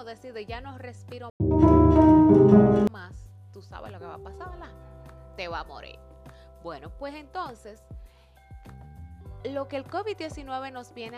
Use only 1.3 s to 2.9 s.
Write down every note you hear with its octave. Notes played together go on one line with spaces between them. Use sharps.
D#2
D#4
D#2 E4
D#3
D#4
D#3
C3 G#3
C2 G#3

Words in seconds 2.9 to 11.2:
más, tú sabes lo que va a pasar, ¿verdad? Te va a morir. Bueno, pues entonces, lo que el COVID-19 nos viene